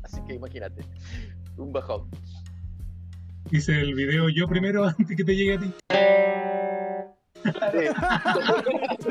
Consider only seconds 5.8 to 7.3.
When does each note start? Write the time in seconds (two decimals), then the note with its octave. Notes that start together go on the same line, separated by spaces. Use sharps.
5.90 F#3 G3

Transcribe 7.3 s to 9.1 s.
Sí.